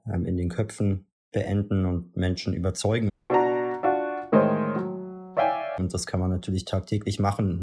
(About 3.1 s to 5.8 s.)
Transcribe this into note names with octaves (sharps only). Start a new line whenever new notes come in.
B2 D4 F#4 A#5
D4 F4 F#4
A1 D#3 G#3 C5 C#5 D#5
F#3
C#5 D5 E5 F5 G5 G#5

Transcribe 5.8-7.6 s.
Und das kann man natürlich tagtäglich machen.